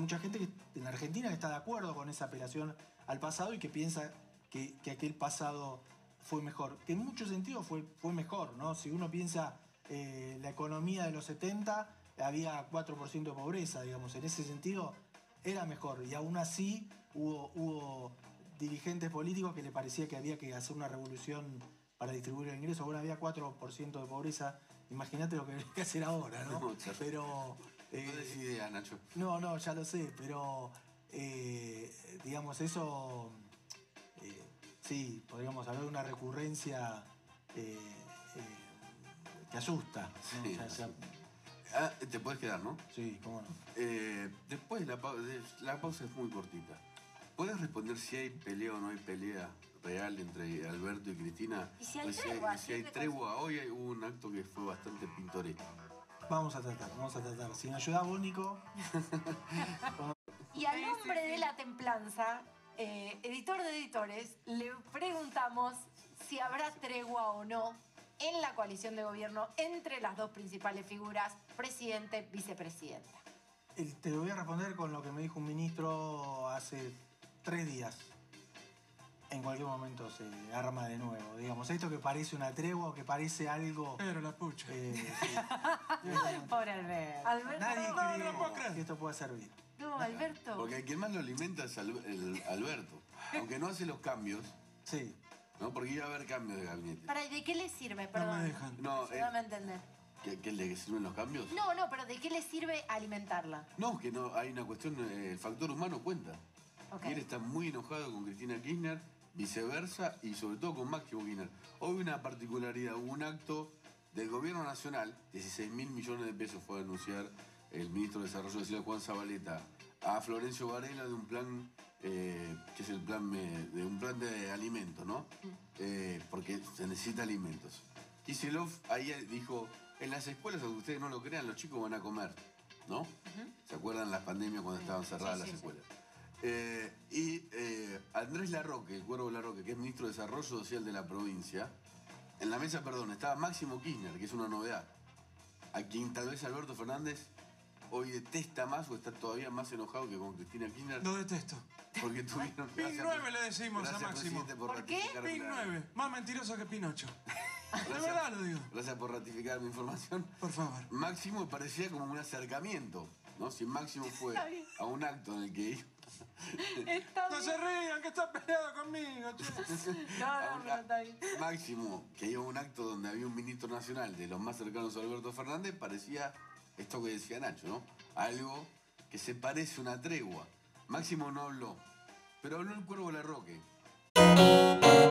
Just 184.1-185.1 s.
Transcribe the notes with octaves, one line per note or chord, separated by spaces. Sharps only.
F2 D#4 B4
F#3 C#4
D3 A#3 C#4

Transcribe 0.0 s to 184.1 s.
mucha gente que, en Argentina que está de acuerdo con esa apelación al pasado y que piensa que, que aquel pasado fue mejor. Que en muchos sentidos fue, fue mejor, ¿no? Si uno piensa eh, la economía de los 70, había 4% de pobreza, digamos. En ese sentido, era mejor. Y aún así hubo, hubo dirigentes políticos que le parecía que había que hacer una revolución para distribuir el ingreso. Bueno, había 4% de pobreza. Imagínate lo que habría que hacer ahora, ¿no? No, Pero. No des idea, Nacho. No, no, ya lo sé, pero eh, digamos, eso eh, sí, podríamos hablar de una recurrencia eh, eh, que asusta. ¿no? Sí, Ya- ya- Ah, te puedes quedar, ¿no? Sí, cómo no. Eh, después la, de- la pausa es muy cortita. ¿Puedes responder si hay pelea o no hay pelea real entre Alberto y Cristina? ¿Y si hay O tregua? si hay Siempre tregua. Hoy hay- hubo un acto que fue bastante pintoresco. Vamos a tratar, vamos a tratar. Si me ayuda Bónico, Y al hombre de la templanza, eh, editor de editores, le preguntamos si habrá tregua o no en la coalición de gobierno entre las dos principales figuras, presidente, vicepresidenta. te lo voy a responder con lo que me dijo un ministro hace tres días. En cualquier momento se arma de nuevo. Digamos, esto que parece una tregua o que parece algo. Pero la pucha. Pobre Alberto. Alberto. Nadie no, cree no creer. que esto pueda servir. No, Alberto. Porque el que más lo alimenta es el Alberto. Aunque no hace los cambios. Sí. ¿No? Porque iba a haber cambios de gabinete. ¿Para ¿de qué le sirve? Perdón. No, eh, Ayúdame a entender. ¿que, que le sirven los cambios? No, no, pero ¿de qué le sirve alimentarla? No, que no, hay una cuestión, eh, el factor humano cuenta. Ok. Y él está muy enojado con Cristina Kirchner, viceversa, y sobre todo con Máximo Kirchner. Hoy una particularidad, hubo un acto del gobierno nacional, 16 mil millones de pesos fue a anunciar el ministro de Desarrollo Social Juan Zabaleta a Florencio Varela de un plan, eh, que es el plan eh, de un plan de alimentos, ¿no? Eh, porque se necesita alimentos. Kicillof ahí dijo, en las escuelas, aunque ustedes no lo crean, los chicos van a comer, ¿no? ¿Se acuerdan las pandemias cuando estaban cerradas Sí, las sí. Eh, y eh, Andrés Larroque, el cuervo Larroque, que es ministro de Desarrollo Social de la provincia, en la mesa, perdón, estaba Máximo Kirchner, que es una novedad, a quien tal vez Alberto Fernández hoy detesta más o está todavía más enojado que con Cristina Kirchner. Lo detesto. Porque tuvieron... Pin Gracias, 9 le decimos a Máximo. por ratificarme Pin la- 9. Más mentiroso que Pinocho. De Gracias- verdad lo digo. Gracias por ratificar mi información. Por favor. Máximo parecía como un acercamiento, ¿no? Si Máximo fue a un acto en el que No se rían, que está peleado conmigo, che. No, no, no, está bien. Máximo, que iba a un acto donde había un ministro nacional de los más cercanos a Alberto Fernández, parecía esto que decía Nacho, ¿no? Algo que se parece a una tregua. Máximo no habló, pero habló el cuervo Larroque.